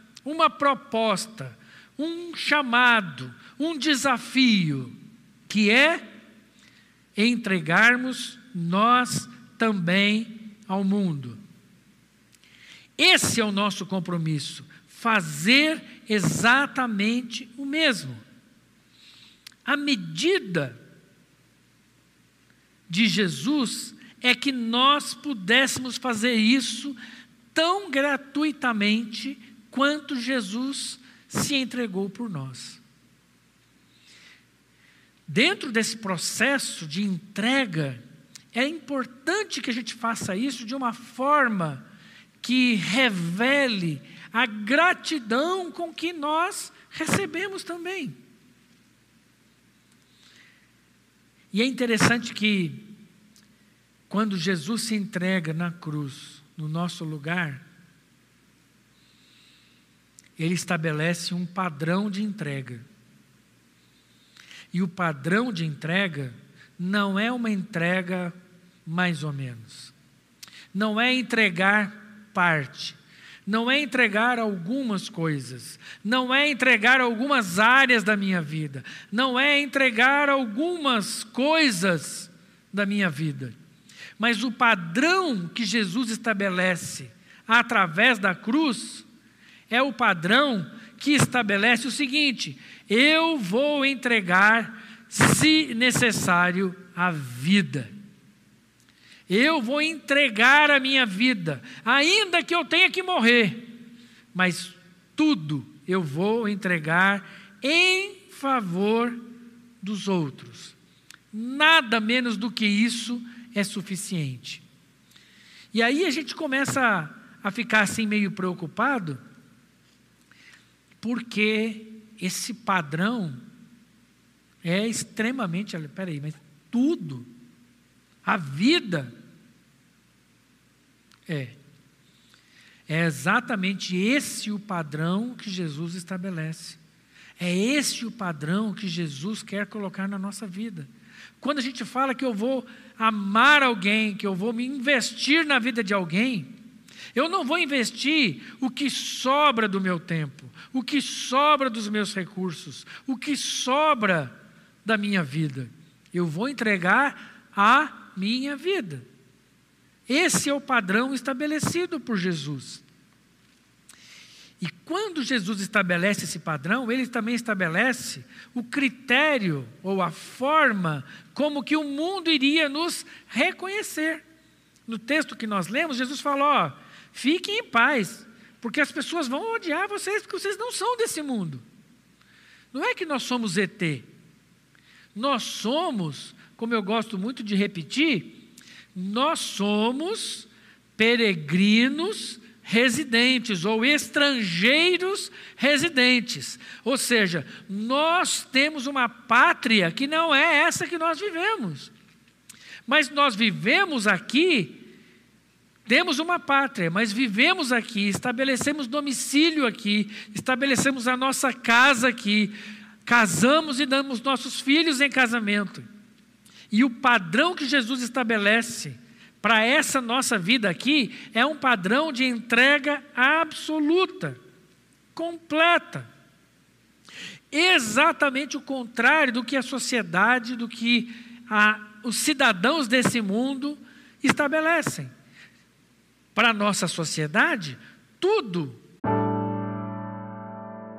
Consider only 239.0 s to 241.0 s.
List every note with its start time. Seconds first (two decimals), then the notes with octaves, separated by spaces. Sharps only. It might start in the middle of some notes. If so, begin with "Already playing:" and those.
239.04 A2 G3 D4 A4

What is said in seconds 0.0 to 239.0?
uma proposta, um chamado, um desafio, que é entregarmos nós também ao mundo. Esse é o nosso compromisso, fazer exatamente o mesmo. A medida de Jesus é que nós pudéssemos fazer isso tão gratuitamente quanto Jesus se entregou por nós. Dentro desse processo de entrega, é importante que a gente faça isso de uma forma que revele a gratidão com que nós recebemos também. E é interessante que, quando Jesus se entrega na cruz, no nosso lugar, ele estabelece um padrão de entrega. E o padrão de entrega não é uma entrega mais ou menos. Não é entregar parte. Não é entregar algumas coisas, não é entregar algumas áreas da minha vida, não é entregar algumas coisas da minha vida, mas o padrão que Jesus estabelece através da cruz é o padrão que estabelece o seguinte: eu vou entregar, se necessário, a vida. Eu vou entregar a minha vida, ainda que eu tenha que morrer, mas tudo eu vou entregar em favor dos outros. Nada menos do que isso é suficiente. E aí a gente começa a ficar assim meio preocupado, porque esse padrão é extremamente. Peraí, mas tudo a vida é. É exatamente esse o padrão que Jesus estabelece. É esse o padrão que Jesus quer colocar na nossa vida. Quando a gente fala que eu vou amar alguém, que eu vou me investir na vida de alguém, eu não vou investir o que sobra do meu tempo, o que sobra dos meus recursos, o que sobra da minha vida. Eu vou entregar a minha vida. Esse é o padrão estabelecido por Jesus. E quando Jesus estabelece esse padrão, ele também estabelece o critério ou a forma como que o mundo iria nos reconhecer. No texto que nós lemos, Jesus falou: ó, fiquem em paz, porque as pessoas vão odiar vocês porque vocês não são desse mundo. Não é que nós somos ET. Nós somos como eu gosto muito de repetir, nós somos peregrinos residentes ou estrangeiros residentes. Ou seja, nós temos uma pátria que não é essa que nós vivemos. Mas nós vivemos aqui, temos uma pátria, mas vivemos aqui, estabelecemos domicílio aqui, estabelecemos a nossa casa aqui, casamos e damos nossos filhos em casamento. E o padrão que Jesus estabelece para essa nossa vida aqui é um padrão de entrega absoluta, completa. Exatamente o contrário do que a sociedade, do que a, os cidadãos desse mundo estabelecem. Para a nossa sociedade, tudo